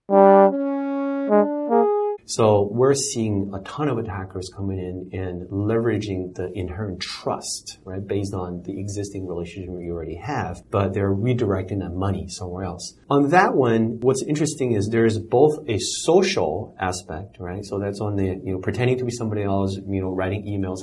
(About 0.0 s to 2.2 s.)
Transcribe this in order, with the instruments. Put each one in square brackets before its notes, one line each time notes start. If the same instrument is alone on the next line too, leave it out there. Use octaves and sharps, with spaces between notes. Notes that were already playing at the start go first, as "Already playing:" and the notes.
[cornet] G3 [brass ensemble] D4
[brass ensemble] C#4
[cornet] G#3 [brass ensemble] D4
[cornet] A#3 [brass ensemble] G#4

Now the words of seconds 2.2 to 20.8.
So we're seeing a ton of attackers coming in and leveraging the inherent trust, right, based on the existing relationship you already have, but they're redirecting that money somewhere else. On that one, what's interesting is there's both a social aspect, right? So that's on the, you know, pretending to be somebody else, you know, writing emails,